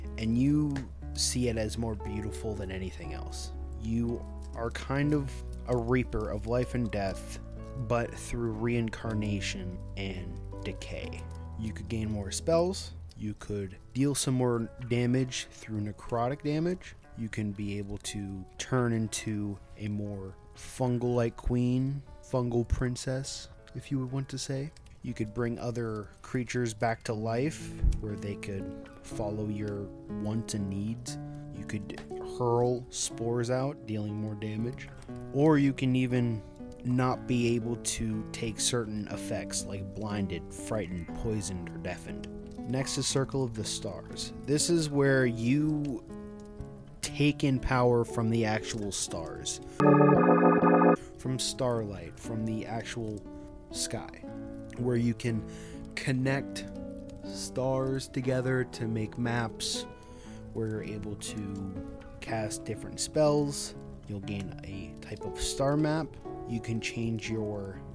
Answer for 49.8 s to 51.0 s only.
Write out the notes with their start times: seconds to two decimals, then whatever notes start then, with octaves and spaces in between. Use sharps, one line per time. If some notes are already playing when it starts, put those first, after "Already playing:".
Already playing: D3 F#3 D4 G#4
50.15 F3 B3 D4 G#4
50.62 F3 B3 D4 G#4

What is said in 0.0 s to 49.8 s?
and you see it as more beautiful than anything else. You are kind of a reaper of life and death, but through reincarnation and decay. You could gain more spells, you could deal some more damage through necrotic damage, you can be able to turn into a more fungal like queen, fungal princess, if you would want to say. You could bring other creatures back to life where they could follow your wants and needs. You could hurl spores out, dealing more damage. Or you can even not be able to take certain effects like blinded, frightened, poisoned, or deafened. Next is Circle of the Stars. This is where you take in power from the actual stars,